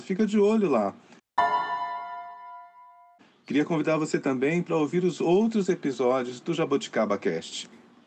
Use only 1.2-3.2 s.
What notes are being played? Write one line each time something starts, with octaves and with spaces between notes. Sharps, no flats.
F5 B5 A6